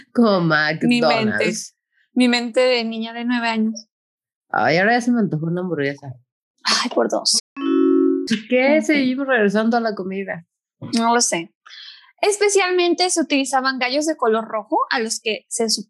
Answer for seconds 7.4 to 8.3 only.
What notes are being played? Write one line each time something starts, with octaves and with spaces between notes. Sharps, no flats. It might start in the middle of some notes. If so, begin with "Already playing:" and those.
C#4 E4 F#4